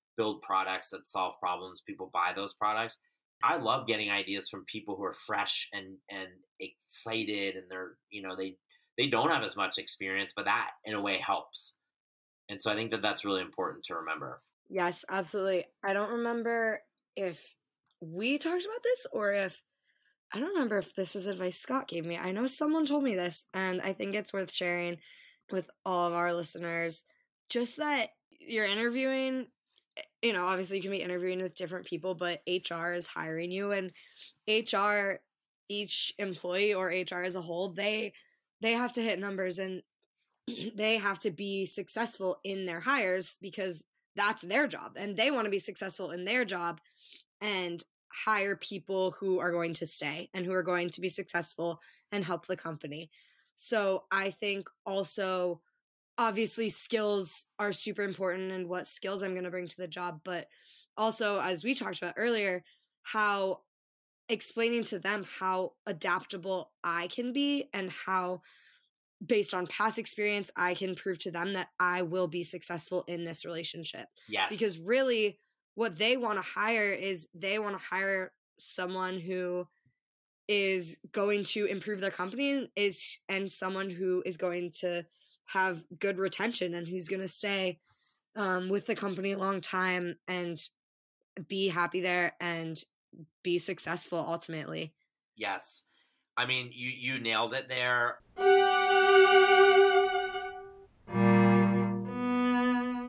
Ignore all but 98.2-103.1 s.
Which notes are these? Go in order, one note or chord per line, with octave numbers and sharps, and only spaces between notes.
G4 F#5
A#2 G3
B3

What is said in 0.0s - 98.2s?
build products that solve problems. People buy those products. I love getting ideas from people who are fresh and and excited, and they're you know they they don't have as much experience, but that in a way helps. And so I think that that's really important to remember. Yes, absolutely. I don't remember if we talked about this or if I don't remember if this was advice Scott gave me. I know someone told me this, and I think it's worth sharing with all of our listeners. Just that you're interviewing you know, obviously you can be interviewing with different people, but HR is hiring you and HR each employee or HR as a whole, they they have to hit numbers and they have to be successful in their hires because that's their job and they want to be successful in their job and hire people who are going to stay and who are going to be successful and help the company. So I think also obviously skills are super important and what skills I'm going to bring to the job, but also as we talked about earlier, how explaining to them how adaptable I can be and how based on past experience I can prove to them that I will be successful in this relationship. Yes. Because really what they want to hire is they want to hire someone who is going to improve their company is and someone who is going to have good retention and who's going to stay um, with the company a long time and be happy there and be successful ultimately. Yes. I mean, you you nailed it there.